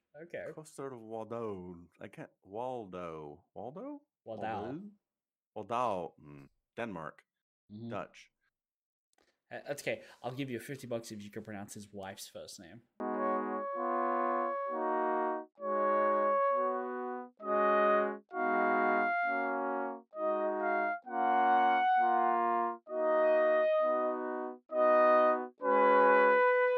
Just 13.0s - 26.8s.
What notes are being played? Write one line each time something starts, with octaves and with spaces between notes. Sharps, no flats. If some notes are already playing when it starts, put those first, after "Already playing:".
Already playing: G#3 B3 D#4 F#4
C#5
C#5
B3 F4
A#3 D#4 F#4
G#3 D#4 F#4 C#5
B3 F#4
G#3 C#4 F#4 D#5
G#3 B3 D#4 F#4 F5
A#3 C#4 F#4
G#3 D#4 F#4 D#5
F5
A#3 C#4 F4 F#5
A#3 F4
A#3 D#4 F#4 D#5
B3 D#4 F#4
B3 D#4 F#4 D#5
G#3 C#4 F#4 B4